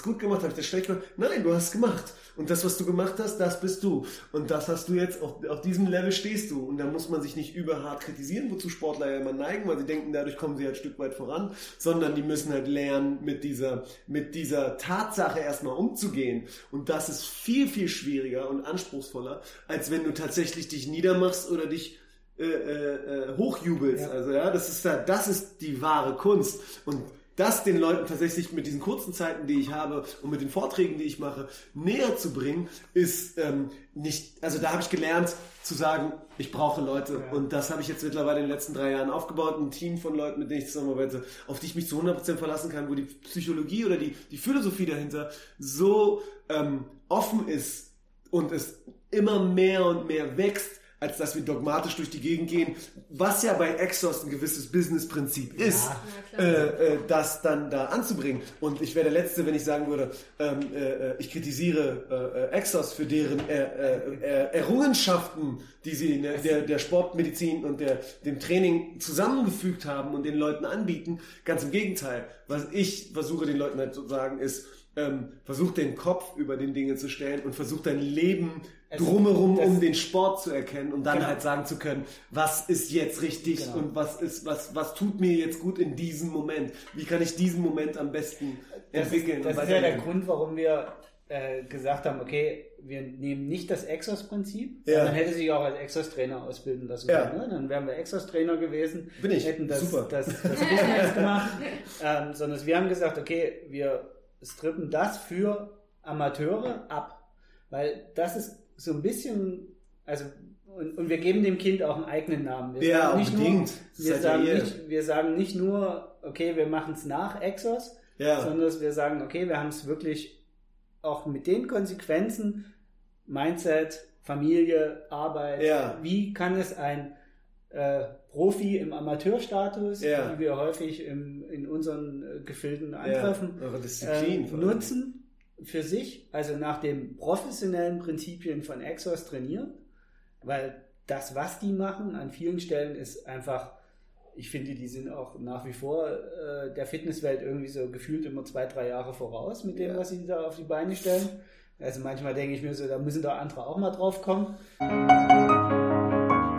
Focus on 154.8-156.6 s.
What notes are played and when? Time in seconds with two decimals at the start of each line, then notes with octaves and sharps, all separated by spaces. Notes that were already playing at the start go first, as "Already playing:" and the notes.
Already playing: C#2 F#5
154.89 C#3 G#3
155.09 C#2 F#5
155.29 C#3 G#3 F#5
155.49 G#2 D#6
155.69 G#3 C#4
155.90 G#2
156.10 G#3 C#4
156.30 D#2 C#6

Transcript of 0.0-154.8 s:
gut gemacht, habe ich das schlecht gemacht. Nein, du hast es gemacht. Und das, was du gemacht hast, das bist du. Und das hast du jetzt, auf, auf diesem Level stehst du. Und da muss man sich nicht überhart kritisieren, wozu Sportler ja immer neigen, weil sie denken, dadurch kommen sie halt ein Stück weit voran, sondern die müssen halt lernen, mit dieser, mit dieser Tatsache erstmal umzugehen. Und das ist viel, viel schwieriger und anspruchsvoller, als wenn du tatsächlich dich niedermachst oder dich äh, äh, äh hochjubelst. Ja. Also ja, das ist da, das ist die wahre Kunst. Und das den Leuten tatsächlich mit diesen kurzen Zeiten, die ich habe und mit den Vorträgen, die ich mache, näher zu bringen, ist ähm, nicht, also da habe ich gelernt zu sagen, ich brauche Leute ja. und das habe ich jetzt mittlerweile in den letzten drei Jahren aufgebaut, ein Team von Leuten, mit denen ich zusammenarbeite, auf die ich mich zu 100% verlassen kann, wo die Psychologie oder die, die Philosophie dahinter so ähm, offen ist und es immer mehr und mehr wächst, als dass wir dogmatisch durch die Gegend gehen, was ja bei Exos ein gewisses Businessprinzip ist, ja, äh, äh, das dann da anzubringen. Und ich wäre der Letzte, wenn ich sagen würde, ähm, äh, ich kritisiere äh, Exos für deren äh, äh, Errungenschaften, die sie in der, der, der Sportmedizin und der, dem Training zusammengefügt haben und den Leuten anbieten. Ganz im Gegenteil. Was ich versuche den Leuten halt zu sagen ist, ähm, versuch den Kopf über den Dinge zu stellen und versuch dein Leben es, drumherum, um den Sport zu erkennen und dann genau. halt sagen zu können, was ist jetzt richtig genau. und was ist, was, was tut mir jetzt gut in diesem Moment? Wie kann ich diesen Moment am besten das entwickeln? Ist, das ist ja der Grund, warum wir äh, gesagt haben, okay, wir nehmen nicht das Exos-Prinzip, ja. dann hätte sich auch als Exos-Trainer ausbilden lassen können. Ja. Ne? Dann wären wir Exos-Trainer gewesen, Bin ich. hätten das, Super. das, das, das Business gemacht, ähm, sondern wir haben gesagt, okay, wir strippen das für Amateure ab, weil das ist so ein bisschen, also und, und wir geben dem Kind auch einen eigenen Namen. Wir ja, unbedingt. Nur, wir, sagen nicht, wir sagen nicht nur, okay, wir machen es nach Exos, ja. sondern wir sagen, okay, wir haben es wirklich auch mit den Konsequenzen, Mindset, Familie, Arbeit, ja. wie kann es ein äh, Profi im Amateurstatus, ja. die wir häufig im, in unseren äh, Gefilden antreffen, ja. äh, nutzen für sich, also nach den professionellen Prinzipien von Exos trainieren, weil das, was die machen, an vielen Stellen ist einfach ich finde, die sind auch nach wie vor äh, der Fitnesswelt irgendwie so gefühlt immer zwei, drei Jahre voraus mit dem, ja. was sie da auf die Beine stellen. Also manchmal denke ich mir so, da müssen da andere auch mal drauf kommen.